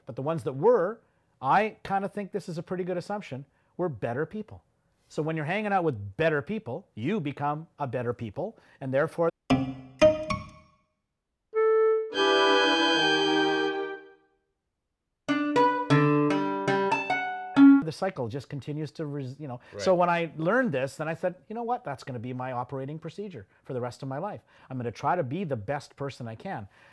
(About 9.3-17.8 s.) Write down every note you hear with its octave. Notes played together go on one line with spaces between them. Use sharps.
C3
D#4
C#6
A4
D4 E4 G4 B4 G#5 G6
D#3 D#4 G4 G5
D4
B4
D3
G3
G3
A5
F#5
C#4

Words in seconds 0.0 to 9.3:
But the ones that were, I kind of think this is a pretty good assumption, were better people. So when you're hanging out with better people, you become a better people, and therefore